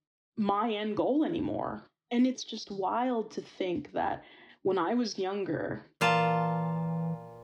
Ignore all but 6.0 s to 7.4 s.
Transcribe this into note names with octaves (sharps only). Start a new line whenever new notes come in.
A#2 E3 F4 A5